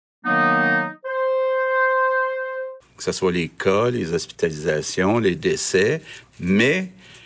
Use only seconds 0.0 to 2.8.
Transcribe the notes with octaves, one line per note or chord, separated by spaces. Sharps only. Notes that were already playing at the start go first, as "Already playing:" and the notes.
D#3 F#3 A#3 B3 D#4
C5